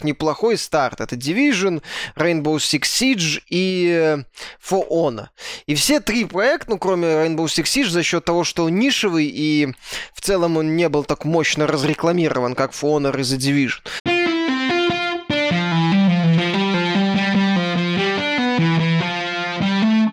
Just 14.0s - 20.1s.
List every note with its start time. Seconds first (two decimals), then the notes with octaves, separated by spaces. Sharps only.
14.08 F4
14.28 E4
14.49 C4
14.69 F4
14.90 F4
15.31 D4
15.51 F3
15.72 E3
15.92 G3
16.07 F3
16.23 E3
16.38 F3
16.54 G3
16.74 F3
16.95 G3
17.15 G3
17.36 G3
17.56 F3
17.76 F3
17.97 G3
18.18 D4
18.38 B3
18.58 E3
18.79 E3
19.00 F3
19.62 G3
19.82 A3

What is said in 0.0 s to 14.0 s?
неплохой старт. Это Division, Rainbow Six Siege и э, For Honor. И все три проекта, ну кроме Rainbow Six Siege, за счет того, что он нишевый и в целом он не был так мощно разрекламирован, как For Honor и The Division.